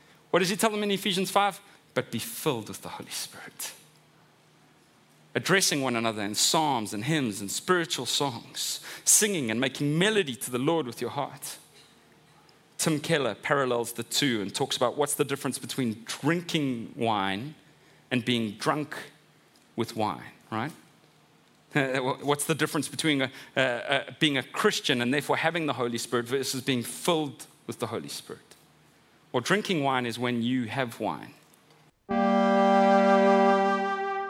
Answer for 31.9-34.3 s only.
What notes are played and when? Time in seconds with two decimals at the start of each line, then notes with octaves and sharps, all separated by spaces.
32.11 G3 A#3 G4